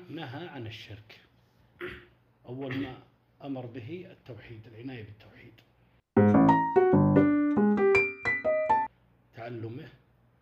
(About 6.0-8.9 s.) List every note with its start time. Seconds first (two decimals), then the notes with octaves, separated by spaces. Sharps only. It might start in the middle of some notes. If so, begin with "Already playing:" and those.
6.17 G#2
6.34 A1
6.49 A#5
6.76 F#4
6.93 G1
7.16 D4
7.57 G#3
7.77 G4
7.95 D7
8.25 B6
8.44 D#5
8.69 A5